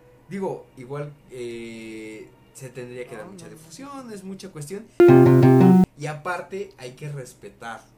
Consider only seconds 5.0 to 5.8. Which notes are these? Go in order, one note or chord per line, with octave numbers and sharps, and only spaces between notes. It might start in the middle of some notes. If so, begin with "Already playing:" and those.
Already playing: F4
C3
C3
C3
F#3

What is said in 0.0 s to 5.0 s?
digo, igual eh, se tendría que dar No, mucha difusión, es mucha cuestión.